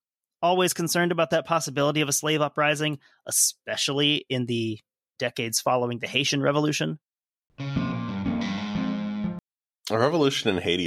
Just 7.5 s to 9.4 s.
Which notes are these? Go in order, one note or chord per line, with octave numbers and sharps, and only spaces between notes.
C#3
C3 F3 A#3 C#4
A#2
G2
F2 F3 A#3 C#4
G2
G#2
F3 C4
F3